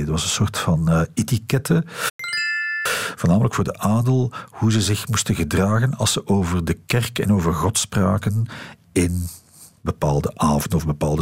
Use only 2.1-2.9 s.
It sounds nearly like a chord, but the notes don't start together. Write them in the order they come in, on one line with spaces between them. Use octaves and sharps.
C7 F6 F#7 A6 E7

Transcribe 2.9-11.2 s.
voornamelijk voor de adel, hoe ze zich moesten gedragen als ze over de kerk en over God spraken in bepaalde avonden of bepaalde